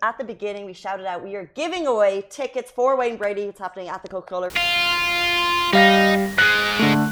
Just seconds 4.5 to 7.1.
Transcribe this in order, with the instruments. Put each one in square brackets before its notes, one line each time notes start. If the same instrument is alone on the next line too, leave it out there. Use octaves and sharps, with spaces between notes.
[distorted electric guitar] F4
[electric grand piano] G3 F5 A#6 [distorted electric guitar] D#4
[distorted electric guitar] G#2 G#3 [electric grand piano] F#6
[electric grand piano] D3 A3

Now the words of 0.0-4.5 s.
at the beginning we shouted out we are giving away tickets for Wayne Brady. It's happening at the Coca-Cola